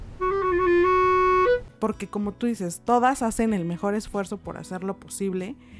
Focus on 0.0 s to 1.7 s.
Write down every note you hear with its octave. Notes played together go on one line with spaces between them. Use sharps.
F#4
G4
F#4
F4
F#4
F4
F#4
B4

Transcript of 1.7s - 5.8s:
Porque como tú dices, todas hacen el mejor esfuerzo por hacer lo posible